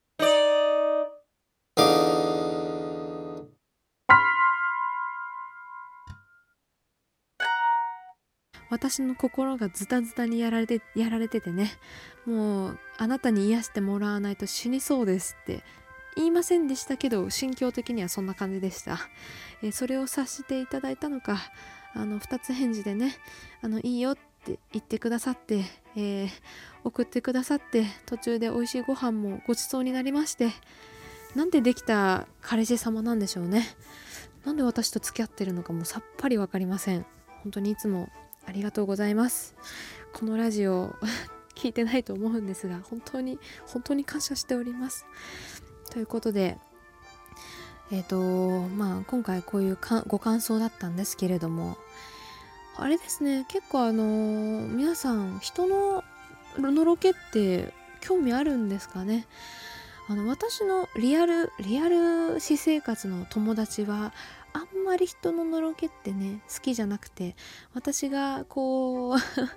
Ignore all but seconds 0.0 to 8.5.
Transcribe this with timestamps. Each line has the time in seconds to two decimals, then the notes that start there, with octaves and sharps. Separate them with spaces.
0.19 D#4 D5
1.77 E2 D3 D#4 F5 D6
4.09 B5 C6 F6 B6
7.40 F#5 G#5 A#5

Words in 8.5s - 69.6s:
私の心がズタズタにやられてやられててね。もうあなたに癒してもらわないと死にそうですって言いませんでしたけど心境的にはそんな感じでした、えー、それを察していただいたのか あの2つ返事でね あのいいよって言ってくださって、えー、送ってくださって途中で美味しいご飯もごちそうになりましてなんでできた彼氏様なんでしょうね。なんで私と付き合ってるのかもさっぱり分かりません。本当にいつもありがとうございます。このラジオ聞いてないと思うんですが本当に本当に感謝しております。ということでえっ、ー、とまあ今回こういうご感想だったんですけれどもあれですね結構あのー、皆さん人ののろけって興味あるんですかね？あの私のリアルリアル私生活の友達はあんまり人ののろけってね好きじゃなくて私がこう